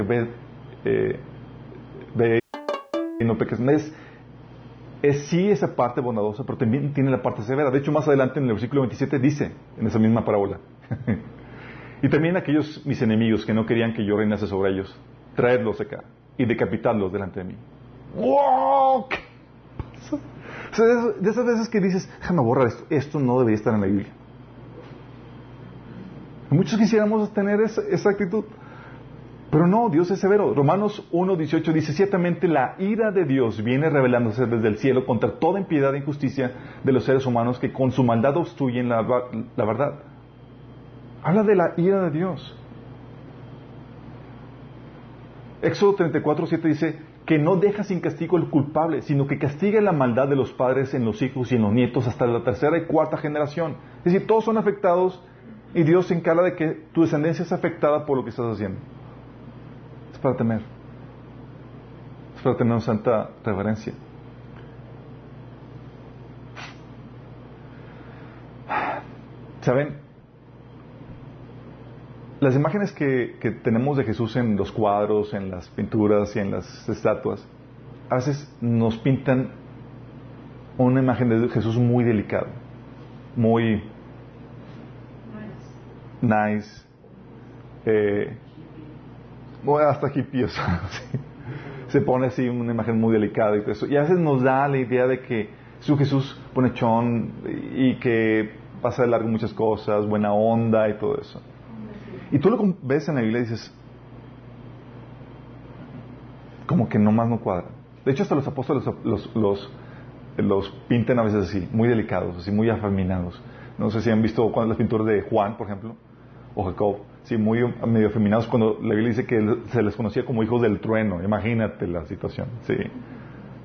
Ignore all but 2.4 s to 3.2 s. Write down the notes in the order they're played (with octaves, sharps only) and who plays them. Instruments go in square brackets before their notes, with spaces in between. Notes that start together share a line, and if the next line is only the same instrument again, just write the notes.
[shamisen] D4
D5
C#5
[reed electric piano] E4 [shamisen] D5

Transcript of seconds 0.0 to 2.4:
ve, eh, ve